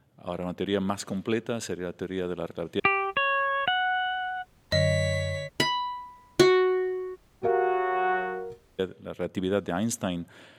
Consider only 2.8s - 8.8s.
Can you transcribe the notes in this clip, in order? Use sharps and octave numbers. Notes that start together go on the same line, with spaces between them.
G4
C#5
F#5
F#2 D3 C#5 D#5 B6
B5
F#4
F#3 F#4 G4 A#4 F5